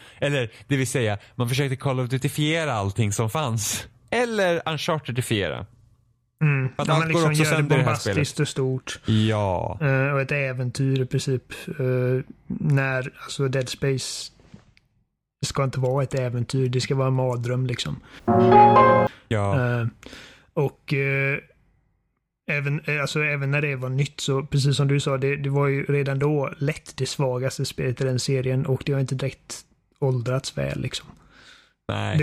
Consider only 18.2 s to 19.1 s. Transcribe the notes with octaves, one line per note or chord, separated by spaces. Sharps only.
A#2 F#3
G#4 G#5
C5 C6